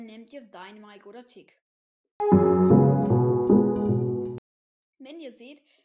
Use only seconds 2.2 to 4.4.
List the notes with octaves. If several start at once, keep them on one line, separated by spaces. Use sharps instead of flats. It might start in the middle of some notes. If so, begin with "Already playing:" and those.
Already playing: G#4
F#2
C#3 G#3 B3
B2
G#3 B3
B2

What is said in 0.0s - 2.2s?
nehmt ihr Dynamite oder Tick.